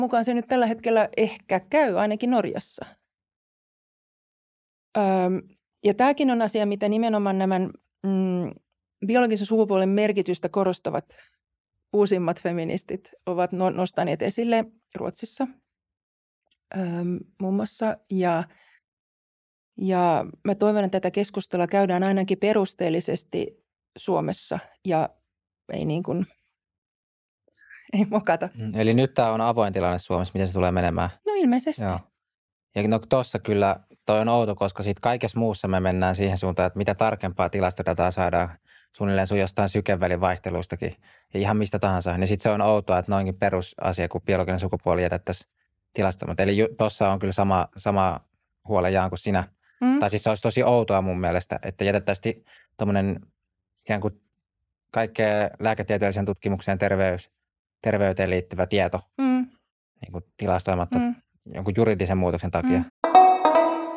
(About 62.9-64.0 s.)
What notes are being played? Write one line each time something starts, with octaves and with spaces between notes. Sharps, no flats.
E4
F#4
D#4
E4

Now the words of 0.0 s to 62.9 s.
mukaan se nyt tällä hetkellä ehkä käy, ainakin Norjassa. Öm, ja tämäkin on asia, mitä nimenomaan nämä mm, biologisen sukupuolen merkitystä korostavat uusimmat feministit ovat no-, nostaneet esille Ruotsissa– muun muassa. Ja, ja mä toivon, että tätä keskustelua käydään ainakin perusteellisesti Suomessa ja ei niin kuin, ei mokata. Mm, eli nyt tämä on avoin tilanne Suomessa, miten se tulee menemään? No ilmeisesti. Joo. Ja no tuossa kyllä, toi on outo, koska sitten kaikessa muussa me mennään siihen suuntaan, että mitä tarkempaa tilastodataa saadaan suunnilleen sun jostain sykevälin vaihteluistakin ja ihan mistä tahansa. Niin sitten se on outoa, että noinkin perusasia kuin biologinen sukupuoli jätettäisiin tilastoimatta. Eli tuossa on kyllä sama, sama huole jaan kuin sinä. Mm. Tai siis se olisi tosi outoa mun mielestä, että jätettäisiin tuommoinen ikään kuin kaikkea lääketieteellisen tutkimukseen terveys, terveyteen liittyvä tieto mm. niin kuin tilastoimatta mm. jonkun juridisen muutoksen takia. Mm.